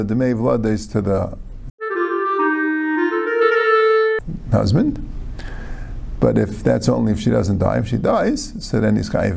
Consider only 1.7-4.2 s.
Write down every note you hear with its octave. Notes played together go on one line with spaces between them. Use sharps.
A4
G4
F4
G4
G4
D#4
F4
A4
A#4
A4
A#4
A4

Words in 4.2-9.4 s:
husband. But if that's only if she doesn't die, if she dies, so then he's chayiv